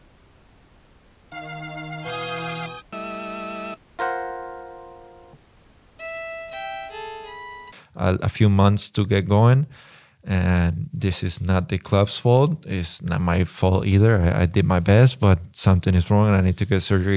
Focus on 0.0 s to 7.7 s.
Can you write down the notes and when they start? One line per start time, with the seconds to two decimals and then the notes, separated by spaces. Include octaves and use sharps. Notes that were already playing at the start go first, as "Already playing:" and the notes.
1.32 D#3 F5
2.05 B2 E3 G#5 D#6 G6
2.93 G3 A3 E4 D#5 E5 E6
3.99 F4 A#4 C5 F#5
5.99 E5
6.51 E5 G5
6.91 G#4 A4
7.27 B5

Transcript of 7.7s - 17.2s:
a, a few months to get going. And this is not the club's fault. It's not my fault either. I, I did my best, but something is wrong, and I need to get surgery